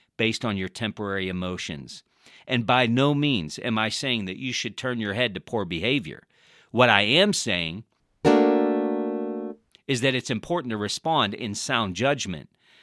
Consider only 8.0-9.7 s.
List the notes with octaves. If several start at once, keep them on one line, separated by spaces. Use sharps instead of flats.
A3 A#3 D4 F#4 A#4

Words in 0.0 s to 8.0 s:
based on your temporary emotions. And by no means am I saying that you should turn your head to poor behavior. What I am saying